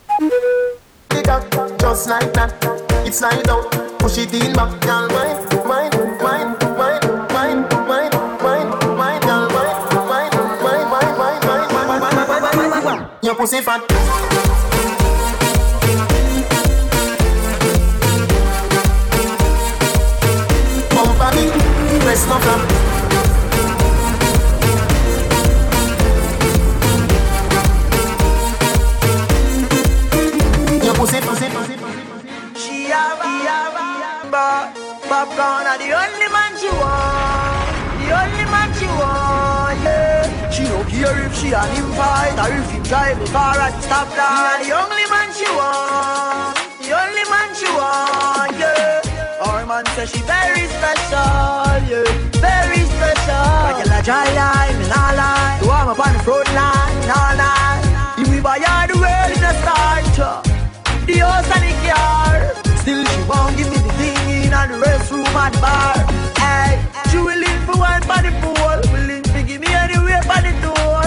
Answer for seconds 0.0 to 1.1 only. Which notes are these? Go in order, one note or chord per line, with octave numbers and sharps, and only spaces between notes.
G#5
D#4
B4
B4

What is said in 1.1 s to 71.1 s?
the cock, just like that. It's slide out, push it in back, girl, wine, wine, wine, wine, wine, wine, wine, wine, girl, wine, wine, wine, wine, wine, wine, wine, wine, wine, wine, wine, wine. Your pussy fat. Bumper big, breast no flap. She and him fight or if he drive the car at the stoplight. The only man she want. The only man she want, yeah. Our man says she very special, yeah. Very special. Like a dry line, me nah lie. Do I'm up on the front line, nah lie. If we buy her the world in a start, the house and the car. Still she won't give me the thing in and the restroom and bar. Hey, she willing for one for the pool, willing to give me anywhere for the door.